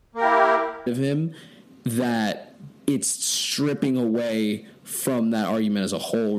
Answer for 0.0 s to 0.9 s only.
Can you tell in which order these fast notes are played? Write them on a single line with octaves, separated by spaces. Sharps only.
A#3 A#4 G4 E4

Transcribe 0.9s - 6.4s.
of him, that it's stripping away from that argument as a whole